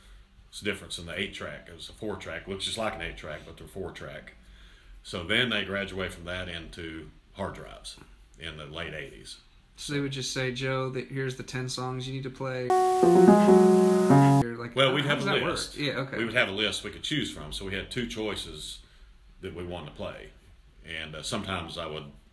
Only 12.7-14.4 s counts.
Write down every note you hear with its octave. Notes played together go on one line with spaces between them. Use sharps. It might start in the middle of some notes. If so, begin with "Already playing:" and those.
Already playing: F#4
F3
F#3
G#3
F#3
C#3